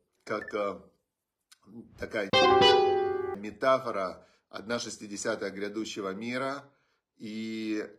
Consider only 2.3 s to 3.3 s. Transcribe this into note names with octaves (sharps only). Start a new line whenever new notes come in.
G4 C5
F#4
G4
G#4 B4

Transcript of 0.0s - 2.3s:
как э, такая